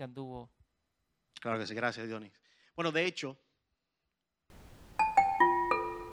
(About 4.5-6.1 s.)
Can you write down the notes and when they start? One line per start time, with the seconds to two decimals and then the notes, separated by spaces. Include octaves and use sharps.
4.99 A5
5.17 G5
5.40 F4
5.71 A4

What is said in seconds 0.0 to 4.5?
anduvo? Claro que sí, gracias, Dionis. Bueno, de hecho,